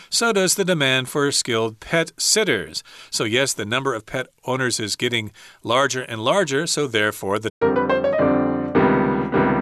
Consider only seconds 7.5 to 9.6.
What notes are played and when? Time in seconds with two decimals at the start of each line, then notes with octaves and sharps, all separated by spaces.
7.61 F2 D3 G3 C4 A#4
7.76 B4
7.89 C5
8.04 C#5
8.13 D#5
8.18 F2 D3 G3 C4 D5
8.75 C#2 C3 D#3 G3 B3
9.32 C#2 C3 D#3 G3 B3